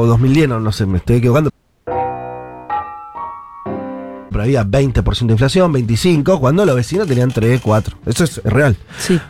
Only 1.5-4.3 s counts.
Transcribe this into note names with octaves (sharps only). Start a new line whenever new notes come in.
B1 B4 G5 A#5
G#5 D6 E6 A#6
A#5 C#6
G2 C4